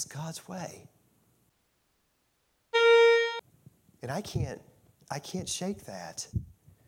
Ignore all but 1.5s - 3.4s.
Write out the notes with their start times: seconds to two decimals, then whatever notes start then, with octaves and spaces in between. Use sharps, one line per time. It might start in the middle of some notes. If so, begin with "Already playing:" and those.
2.74 A#4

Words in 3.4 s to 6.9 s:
And I can't, I can't shake that.